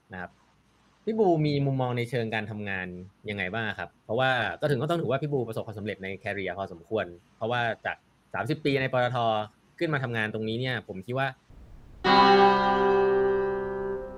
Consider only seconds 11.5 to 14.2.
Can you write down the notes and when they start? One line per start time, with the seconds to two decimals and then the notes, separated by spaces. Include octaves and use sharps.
12.04 C3 G3 F#4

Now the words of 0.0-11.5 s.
นะครับพี่บูมีมุมมองในเชิงการทำงานยังไงบ้างครับ เพราะว่า ก็ถึงก็ต้องถือว่าพี่บูประสบความสำเร็จใน career พอสมควร เพราะว่าจาก สามสิบปีในปตทขึ้นมาทำงานตรงนี้เนี่ย ผมคิดว่า